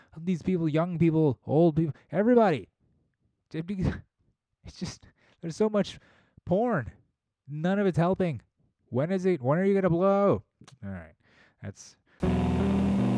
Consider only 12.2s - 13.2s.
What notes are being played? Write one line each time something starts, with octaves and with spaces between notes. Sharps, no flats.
E2 B2 F#3
G3
B2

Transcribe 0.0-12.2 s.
These people, young people, old people, everybody. It's just there's so much porn. None of it's helping. When is it? When are you gonna blow? All right, that's